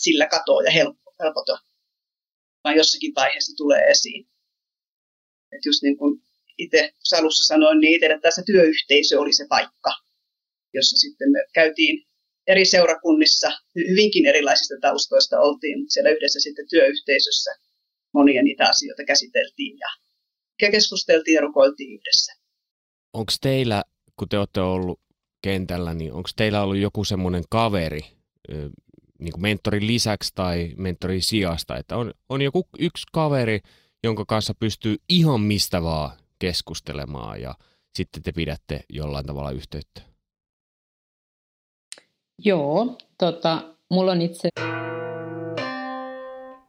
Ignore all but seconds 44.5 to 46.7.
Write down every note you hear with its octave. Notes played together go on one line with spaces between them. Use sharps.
A#2 E3
C4 D5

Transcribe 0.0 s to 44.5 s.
sillä katoa ja helpota, vaan jossakin vaiheessa tulee esiin. Et just niin kuin itse Salussa sanoin, niin itselle tässä työyhteisö oli se paikka, jossa sitten me käytiin eri seurakunnissa, hyvinkin erilaisista taustoista oltiin, mutta siellä yhdessä sitten työyhteisössä monia niitä asioita käsiteltiin ja keskusteltiin ja rukoiltiin yhdessä. Onko teillä, kun te olette ollut kentällä, niin onko teillä ollut joku semmoinen kaveri, niin kuin mentorin lisäksi tai mentorin sijasta, että on, on joku yksi kaveri, jonka kanssa pystyy ihan mistä vaan keskustelemaan ja sitten te pidätte jollain tavalla yhteyttä? Joo, tota, mulla on itse